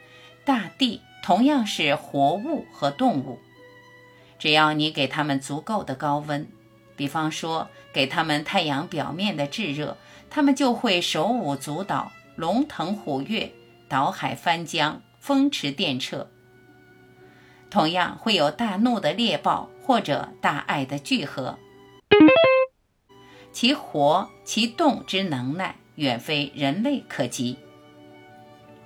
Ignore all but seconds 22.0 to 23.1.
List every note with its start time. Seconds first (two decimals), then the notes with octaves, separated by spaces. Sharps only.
22.12 G#4
22.20 D#4
22.28 C5
22.36 E5
22.44 C5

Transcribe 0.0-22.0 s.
大地同样是活物和动物。只要你给它们足够的高温，比方说给它们太阳表面的炙热，它们就会手舞足蹈、龙腾虎跃、倒海翻江。风驰电掣，同样会有大怒的猎豹或者大爱的聚合，